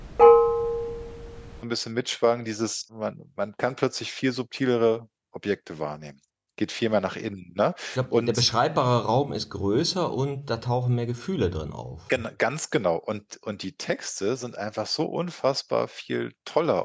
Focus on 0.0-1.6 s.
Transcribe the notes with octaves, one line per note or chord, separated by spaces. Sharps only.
A#4 G#5 C6